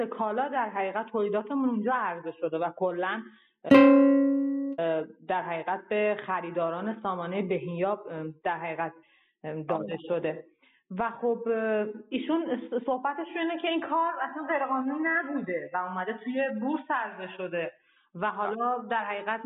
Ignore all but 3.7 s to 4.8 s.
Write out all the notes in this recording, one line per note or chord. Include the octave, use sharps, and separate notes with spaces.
C#4 C5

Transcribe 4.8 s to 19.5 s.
در حقیقت به خریداران سامانه بهینیاب در حقیقت داده شده. و خب ایشون صحبتش اینه که این کار اصلا غیرقانونی نبوده و اومده توی بورس عرضه شده. و حالا در حقیقت